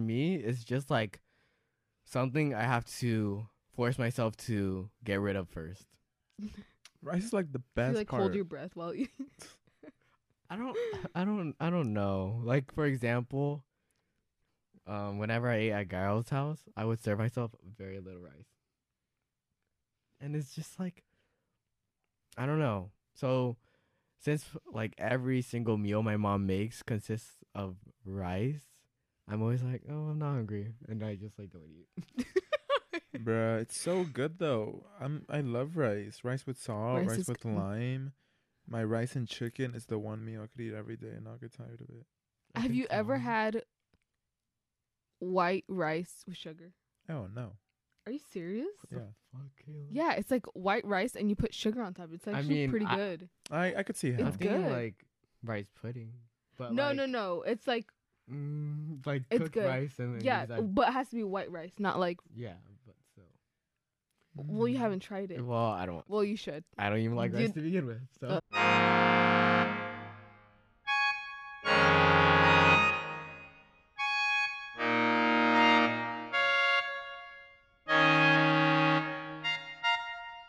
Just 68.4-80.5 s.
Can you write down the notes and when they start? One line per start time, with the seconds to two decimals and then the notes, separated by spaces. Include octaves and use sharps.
68.53 G#2 F3 A#3 A#5 D#6
70.87 G#5 C#6
71.64 F2 D#3 G#3 C#4 C#6 F6
72.42 A#5 D#6
73.98 G#5 C#6
74.76 A#2 A#3 D#4
75.54 F5 A#5
76.32 C#5 F5
77.88 D#3 C#4 D#5 G#5
79.43 F5 A#5
79.83 F5 A#5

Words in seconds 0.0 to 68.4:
me, it's just like something I have to force myself to get rid of first. rice is like the best. you best like part. hold your breath while you. I don't I don't I don't know. Like for example, um whenever I ate at Gyro's house, I would serve myself very little rice. And it's just like I don't know. So since like every single meal my mom makes consists of rice, I'm always like, "Oh, I'm not hungry." And I just like don't eat. Bruh, it's so good though. I'm I love rice. Rice with salt, Rice rice, with good. lime. My rice and chicken is the one meal I could eat every day and not get tired of it. I Have you ever so. had white rice with sugar? Oh no. Are you serious? What the Yeah. fuck, Caleb? Yeah, it's like white rice and you put sugar on top. It's I actually mean, pretty I- good. I I could see I'm how. It's thinking good. like rice pudding. But no, like, no, no. It's like Mm, like It's cooked good. rice and then yeah, use that- but it has to be white rice, not like. yeah, but still. Well, you haven't tried it. Well, I don't. Well, you should. I don't even like Do rice you- to begin with. So Oh,